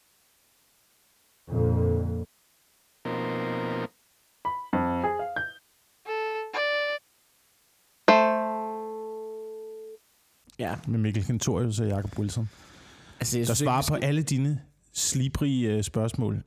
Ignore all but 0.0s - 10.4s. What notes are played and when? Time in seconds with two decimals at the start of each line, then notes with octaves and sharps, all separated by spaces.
1.51 F2 A#2 D3
3.05 B2 F3 A#3 C4 D#4 A#4
4.45 B5
4.73 F2
5.04 G#4
5.19 F5
5.36 G6
6.07 A4
6.53 D5
8.08 A3 C5